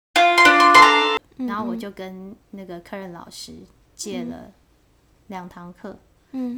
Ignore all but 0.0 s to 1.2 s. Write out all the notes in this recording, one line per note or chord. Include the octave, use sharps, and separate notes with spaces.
F4
C6
D4
C6
A4 C6
A#5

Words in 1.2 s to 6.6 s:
然后我就跟那个客人老师借了两堂课，嗯。